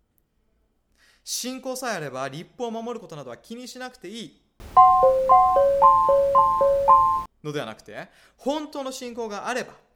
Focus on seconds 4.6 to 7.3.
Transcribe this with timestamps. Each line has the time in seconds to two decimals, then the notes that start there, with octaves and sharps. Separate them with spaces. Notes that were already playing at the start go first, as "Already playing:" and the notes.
4.77 F#5 C6
5.03 C5
5.29 F#5 C6
5.56 C#5
5.82 A5 C6
6.09 C#5
6.35 A5 C6
6.61 C#5
6.88 A5 C6